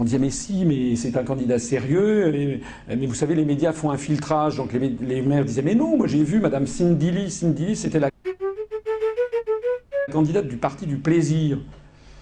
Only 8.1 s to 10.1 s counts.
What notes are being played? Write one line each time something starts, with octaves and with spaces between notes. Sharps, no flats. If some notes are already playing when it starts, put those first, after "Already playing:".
F#4
G4
A4
A4
A4
A4
B4
A#4
A4
B4
C#5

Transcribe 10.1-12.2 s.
candidate du Parti du Plaisir.